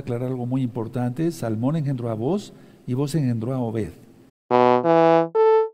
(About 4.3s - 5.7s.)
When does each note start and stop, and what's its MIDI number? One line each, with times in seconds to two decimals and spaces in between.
4.51 4.78 47
4.84 5.22 52
5.35 5.62 69